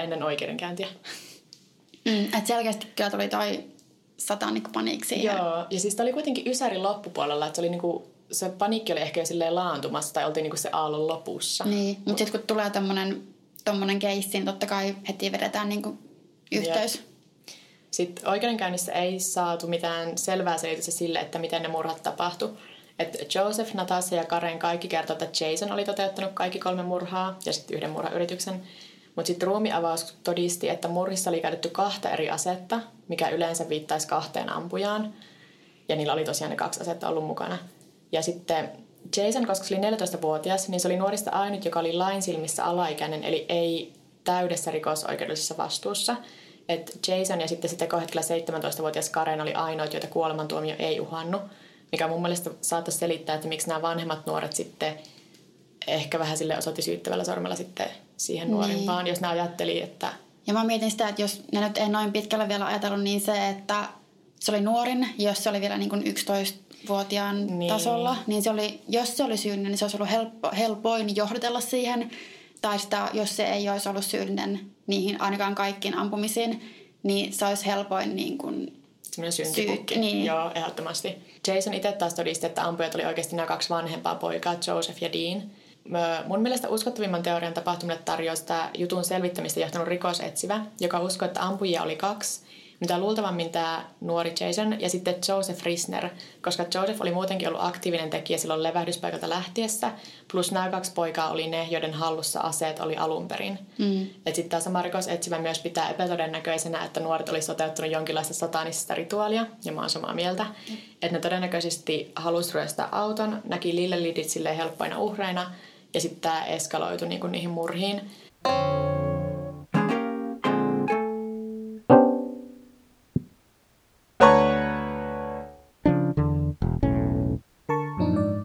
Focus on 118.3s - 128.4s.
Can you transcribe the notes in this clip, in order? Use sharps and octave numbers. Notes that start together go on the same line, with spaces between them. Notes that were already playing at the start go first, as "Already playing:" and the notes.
F2 D3 C4 C#4 C#5
E3 G#3 C#4 D4 G4 G#4
A#3 C#4 G4 A#4 F5
F2 A#2 D3 G#3 C4 C6
A3 A4 G#5
B3 C#4 D4 G4 C5 G5
D2 B4 C#5 A5 A#5 C#6
C#3 F3 D4
E2 D3
E1
E1 B1 A2 C#4
D3 A#4 A5 C#6
F#2 A#2 F3 D4 D#4
G#2 D5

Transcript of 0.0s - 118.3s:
ennen oikeudenkäyntiä. Mm, että selkeästi kyllä tuli toi satanikko-paniikki siihen. Joo, ja siis oli kuitenkin Ysärin loppupuolella, että se, oli niinku, se paniikki oli ehkä jo silleen laantumassa tai oltiin niinku se aallon lopussa. Niin, mutta sitten kun tulee tämmöinen tommonen keissi, niin totta kai heti vedetään niinku yhteys. Jep. Sitten oikeudenkäynnissä ei saatu mitään selvää selitystä sille, että miten ne murhat tapahtu. että Joseph, Natasha ja Karen kaikki kertovat, että Jason oli toteuttanut kaikki kolme murhaa ja sitten yhden murhayrityksen. Mutta sitten ruumiavaus todisti, että murhissa oli käytetty kahta eri asetta, mikä yleensä viittaisi kahteen ampujaan. Ja niillä oli tosiaan ne kaksi asetta ollut mukana. Ja sitten Jason, koska se oli 14-vuotias, niin se oli nuorista ainut, joka oli lain silmissä alaikäinen, eli ei täydessä rikosoikeudellisessa vastuussa. Et Jason ja sitten sitä hetkellä 17-vuotias Karen oli ainoat, joita kuolemantuomio ei uhannut, mikä mun mielestä saattaisi selittää, että miksi nämä vanhemmat nuoret sitten ehkä vähän sille osoitti syyttävällä sormella sitten siihen niin. nuorimpaan, jos ne ajatteli, että... Ja mä mietin sitä, että jos ne nyt ei noin pitkällä vielä ajatellut, niin se, että se oli nuorin, jos se oli vielä niin kuin 11-vuotiaan niin. tasolla, niin se oli, jos se oli syyllinen, niin se olisi ollut helppo, helpoin johdatella siihen. Tai sitä, jos se ei olisi ollut syyllinen niihin ainakaan kaikkiin ampumisiin, niin se olisi helpoin niin kuin Sellainen syntipukki. Syy, niin. Joo, ehdottomasti. Jason itse taas todisti, että ampujat oli oikeasti nämä kaksi vanhempaa poikaa, Joseph ja Dean. Mun mielestä uskottavimman teorian tapahtumille tarjoaa sitä jutun selvittämistä johtanut rikosetsivä, joka uskoi, että ampujia oli kaksi, mitä luultavammin tämä nuori Jason ja sitten Joseph Risner, koska Joseph oli muutenkin ollut aktiivinen tekijä silloin levähdyspaikalta lähtiessä, plus nämä kaksi poikaa oli ne, joiden hallussa aseet oli alun perin. Mm. Sitten tämä sama rikosetsivä myös pitää epätodennäköisenä, että nuoret olisi toteuttanut jonkinlaista satanista rituaalia, ja mä oon samaa mieltä, mm. että ne todennäköisesti halusi ryöstää auton, näki Lillelidit silleen helppoina uhreina, ja sitten tämä eskaloitu niinku niihin murhiin.